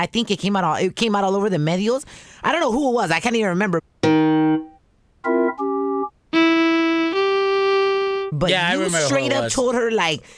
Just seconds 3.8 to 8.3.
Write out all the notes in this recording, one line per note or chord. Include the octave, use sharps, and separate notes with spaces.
D#3
C4 E4 F4 A#4 E5
C#4 G4
E4
G4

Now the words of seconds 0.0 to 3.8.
think it came out all it came out all over the medios. I don't know who it was. I can't even remember.